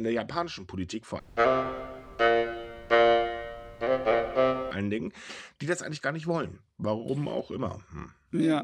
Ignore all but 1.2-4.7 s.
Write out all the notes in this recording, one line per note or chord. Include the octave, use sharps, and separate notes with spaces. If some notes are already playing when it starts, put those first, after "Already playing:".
A#2
C3
A#2
A#2
A#2
C3
A2
A#2
C3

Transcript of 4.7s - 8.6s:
allen Dingen, die das eigentlich gar nicht wollen. Warum auch immer. Hm. Ja,